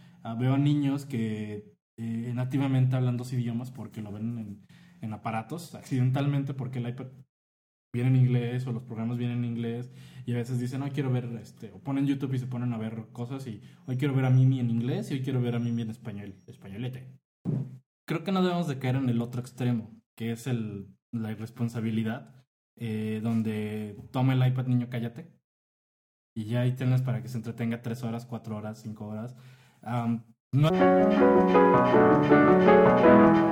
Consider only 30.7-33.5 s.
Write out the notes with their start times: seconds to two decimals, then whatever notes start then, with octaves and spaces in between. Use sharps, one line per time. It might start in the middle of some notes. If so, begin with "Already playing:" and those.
Already playing: F#3
30.79 C#4 F#4 C#5
30.99 G#3
31.17 C#4 F#4 B4
31.35 F#3
31.54 C#4 G#4 B4
31.74 B2
31.92 F#3 A3 D4 F#4
32.11 D3
32.29 A3 D4 F#4 A4
32.48 F#3
32.66 A3 D4 G#4 C#5
32.86 B2
33.03 G#3 B3 E4 B4
33.23 E3